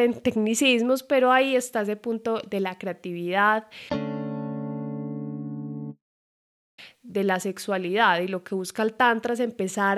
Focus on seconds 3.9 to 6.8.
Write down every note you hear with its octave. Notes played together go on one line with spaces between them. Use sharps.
D3 A3 C#4 D4